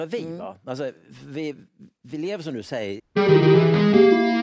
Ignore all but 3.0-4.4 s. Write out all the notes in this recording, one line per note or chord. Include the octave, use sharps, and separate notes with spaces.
G3 G#4
D#3 G4
E4
D#3 G4
E3 G#4
G#3
A#3 G4
E4